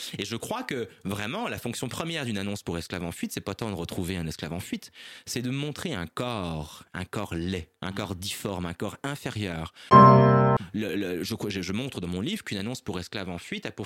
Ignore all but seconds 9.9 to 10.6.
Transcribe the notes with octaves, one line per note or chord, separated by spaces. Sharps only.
C3 G3 A#3 C6